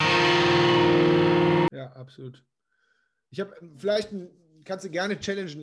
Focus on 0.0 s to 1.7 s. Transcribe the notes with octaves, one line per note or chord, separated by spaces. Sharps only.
D#3 F3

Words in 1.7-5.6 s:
Ja, absolut. Ich habe vielleicht, kannst du gerne challengen.